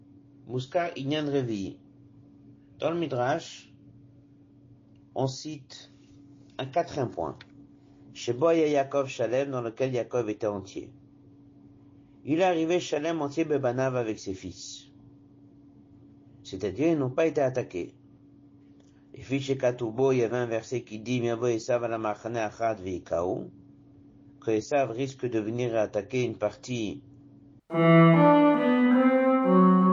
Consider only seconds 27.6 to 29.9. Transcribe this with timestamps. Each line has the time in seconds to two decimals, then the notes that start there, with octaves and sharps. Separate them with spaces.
27.72 E3
28.17 D4
28.58 B3
28.94 C4
29.45 F#3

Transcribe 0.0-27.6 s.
Muskar Inyan Revi. Dans le Midrash, on cite un quatrième point. Chez Boya Yaakov Shalem, dans lequel Yaakov était entier. Il est arrivé Shalem entier Bebanav avec ses fils. C'est-à-dire, ils n'ont pas été attaqués. Et puis chez Katoubo, il y avait un verset qui dit, que Esav risque de venir attaquer une partie